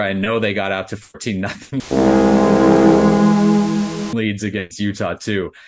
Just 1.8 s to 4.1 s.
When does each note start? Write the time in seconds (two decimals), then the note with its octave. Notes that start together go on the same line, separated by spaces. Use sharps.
1.91 C2 E3 G#3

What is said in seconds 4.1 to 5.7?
leads against Utah too,